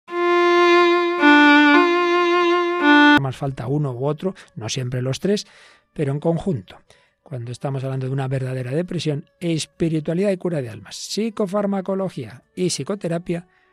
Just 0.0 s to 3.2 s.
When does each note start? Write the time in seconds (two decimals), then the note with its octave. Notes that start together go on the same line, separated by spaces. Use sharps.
0.13 F4
1.20 D4
1.74 F4
2.81 D4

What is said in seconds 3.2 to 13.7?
más falta uno u otro, no siempre los tres, pero en conjunto. Cuando estamos hablando de una verdadera depresión, espiritualidad y cura de almas, psicofarmacología y psicoterapia